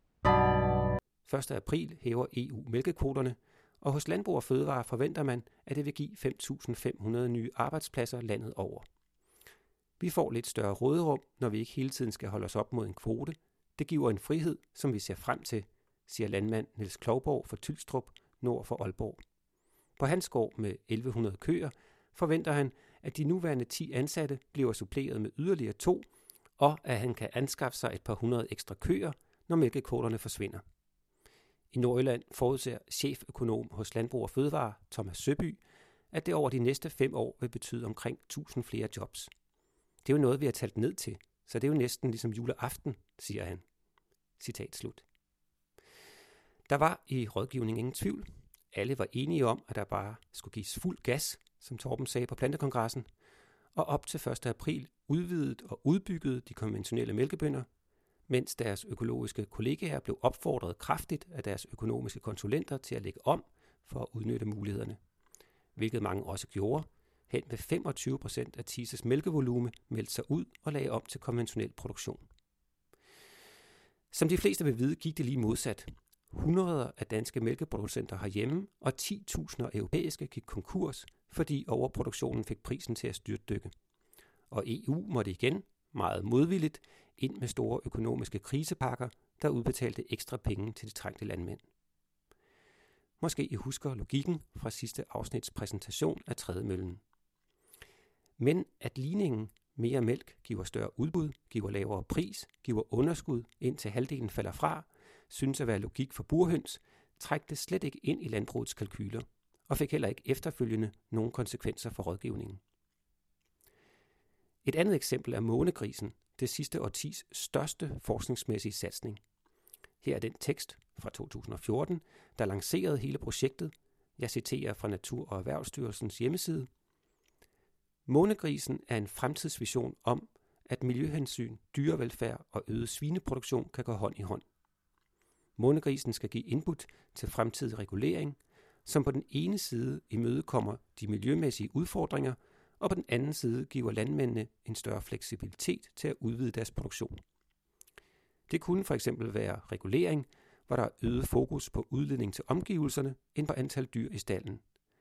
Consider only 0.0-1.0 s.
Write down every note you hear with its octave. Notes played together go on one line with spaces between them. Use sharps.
B1 G2 B2 D5 F#5 A5 B5 D#6